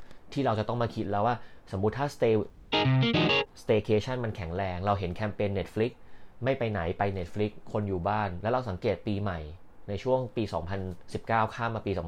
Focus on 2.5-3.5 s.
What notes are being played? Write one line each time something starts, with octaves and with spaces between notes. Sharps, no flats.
D#4 G#4 A#4
C3
A#3
D#3 F3 G#3 D4 D#4 F#4
G#4 A#4 C#5